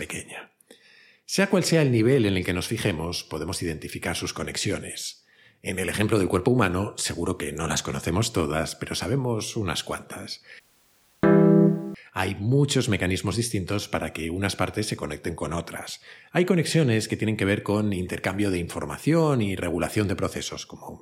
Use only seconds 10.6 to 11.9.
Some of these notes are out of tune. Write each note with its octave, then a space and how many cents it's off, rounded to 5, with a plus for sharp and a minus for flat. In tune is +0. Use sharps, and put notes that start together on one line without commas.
E3 +0 G3 +20